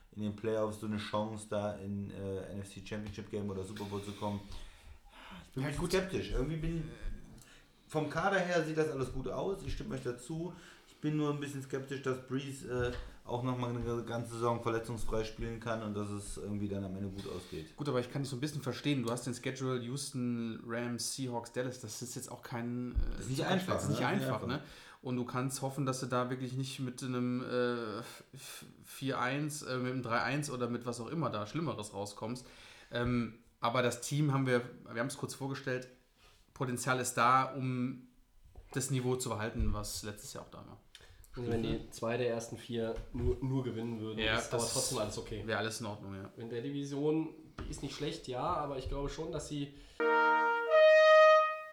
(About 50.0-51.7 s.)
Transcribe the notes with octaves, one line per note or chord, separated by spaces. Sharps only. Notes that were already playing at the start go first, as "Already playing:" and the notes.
Already playing: A#3 D#4 A#4
D#5